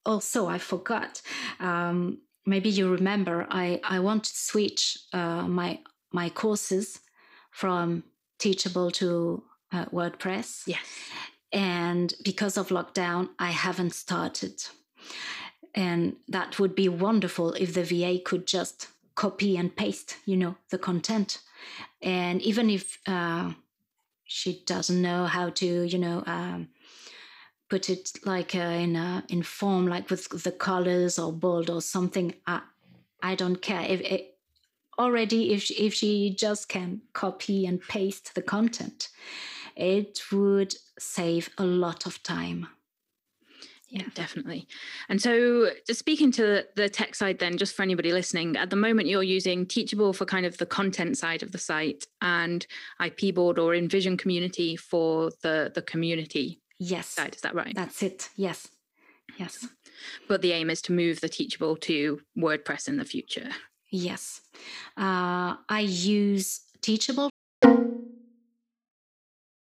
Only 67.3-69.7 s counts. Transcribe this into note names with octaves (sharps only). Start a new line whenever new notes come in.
A#3 C4 A#4 B4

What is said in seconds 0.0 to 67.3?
also I forgot. Um, maybe you remember. I I want to switch uh, my my courses from Teachable to uh, WordPress. Yes. And because of lockdown, I haven't started. And that would be wonderful if the VA could just copy and paste, you know, the content and even if uh, she doesn't know how to you know um, put it like uh, in a in form like with the colors or bold or something i i don't care. If it, already if she, if she just can copy and paste the content it would save a lot of time yeah, definitely. And so, just speaking to the tech side, then, just for anybody listening, at the moment you're using Teachable for kind of the content side of the site, and IPboard or Invision Community for the the community. Yes, side. Is that right? That's it. Yes, yes. But the aim is to move the Teachable to WordPress in the future. Yes, uh, I use Teachable